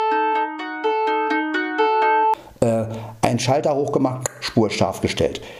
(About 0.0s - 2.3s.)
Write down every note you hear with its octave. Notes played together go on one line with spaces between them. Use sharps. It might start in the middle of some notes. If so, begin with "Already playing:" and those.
Already playing: A4
D#4
D#4
F#4
A4
D#4
D#4
F#4
A4
D#4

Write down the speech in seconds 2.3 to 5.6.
Äh, einen Schalter hochgemacht, Spur scharf gestellt.